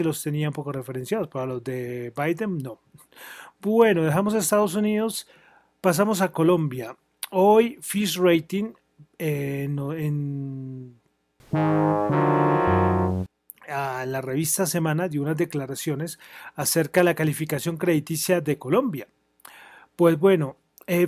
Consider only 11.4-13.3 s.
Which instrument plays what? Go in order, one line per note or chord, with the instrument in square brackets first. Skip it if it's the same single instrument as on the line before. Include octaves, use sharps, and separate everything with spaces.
[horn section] G#2 [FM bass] D#3
[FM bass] D3 [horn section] D#3 F3 F#3
[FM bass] F#2